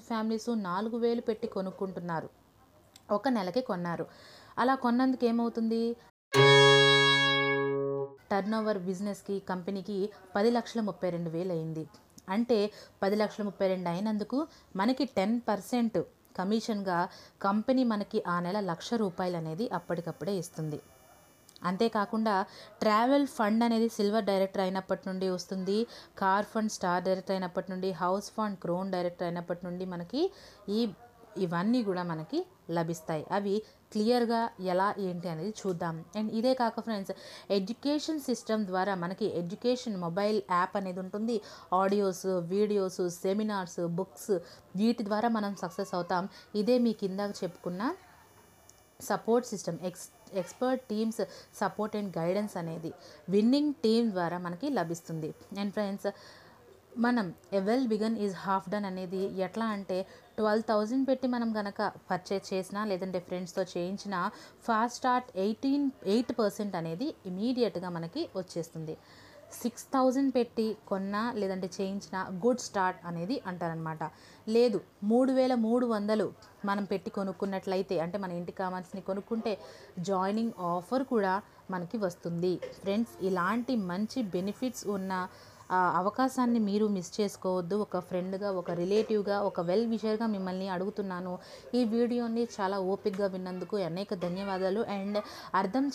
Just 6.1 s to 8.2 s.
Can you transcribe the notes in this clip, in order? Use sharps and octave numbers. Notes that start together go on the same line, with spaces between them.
C#3 C#5